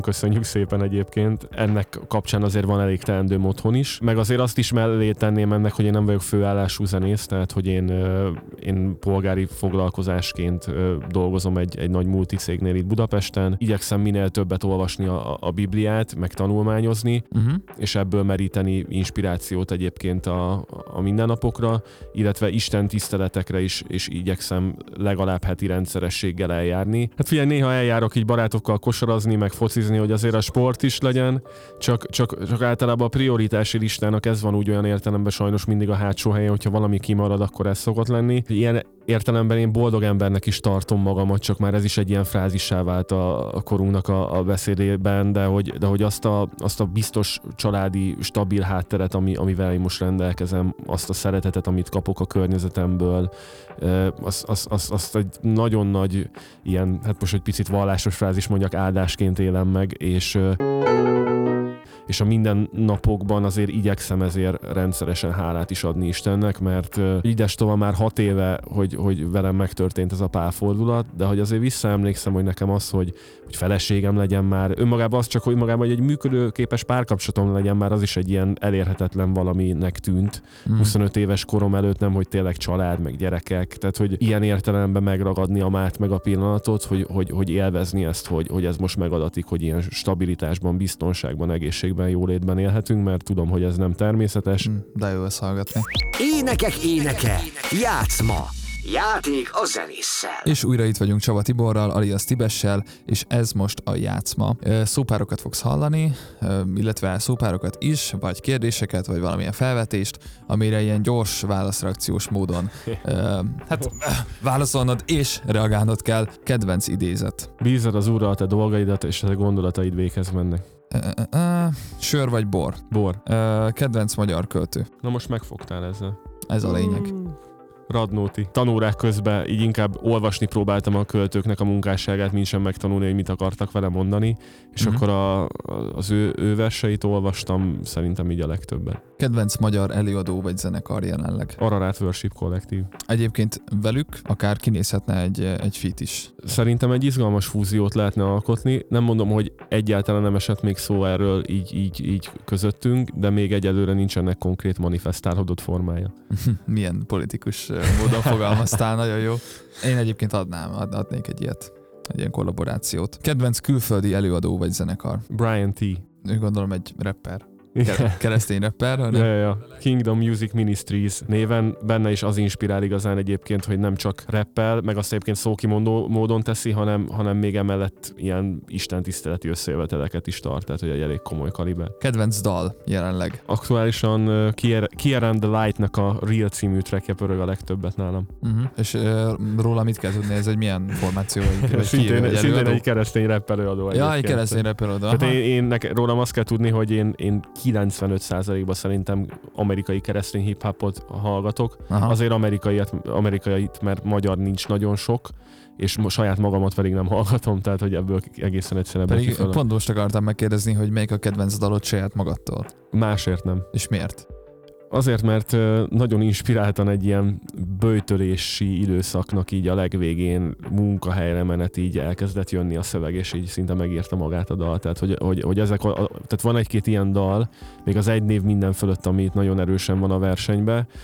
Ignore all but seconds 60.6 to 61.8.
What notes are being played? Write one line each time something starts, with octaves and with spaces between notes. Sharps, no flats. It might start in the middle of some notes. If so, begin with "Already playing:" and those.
Already playing: C#3 G#4
B4
B2 A4
G#4
A4
B4
B2 A4
D#4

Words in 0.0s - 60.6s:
köszönjük szépen egyébként. Ennek kapcsán azért van elég teendőm otthon is. Meg azért azt is mellé tenném ennek, hogy én nem vagyok főállású zenész, tehát hogy én, én polgári foglalkozásként dolgozom egy, egy nagy multicégnél itt Budapesten. Igyekszem minél többet olvasni a, a Bibliát, meg tanulmányozni, Uh-huh. és ebből meríteni inspirációt egyébként a, a mindennapokra, illetve Isten tiszteletekre is, és igyekszem legalább heti rendszerességgel eljárni. Hát figyelj, néha eljárok így barátokkal kosarazni, meg focizni, hogy azért a sport is legyen, csak, csak, csak általában a prioritási listának ez van úgy olyan értelemben sajnos mindig a hátsó helyen, hogyha valami kimarad, akkor ez szokott lenni. Ilyen értelemben én boldog embernek is tartom magamat, csak már ez is egy ilyen frázissá vált a, a korunknak a, a beszédében, de hogy, de hogy azt, a, azt a biztos családi, stabil hátteret, ami, amivel én most rendelkezem, azt a szeretetet, amit kapok a környezetemből, azt, azt, azt, azt egy nagyon nagy ilyen, hát most egy picit vallásos frázis mondjak, áldásként élem meg, és,